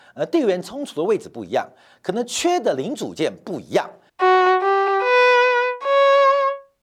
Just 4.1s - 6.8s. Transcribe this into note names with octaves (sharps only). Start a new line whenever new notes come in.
F#4
G4
B4
C#5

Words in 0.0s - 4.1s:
呃地缘冲突的位置不一样，可能缺的零组件不一样。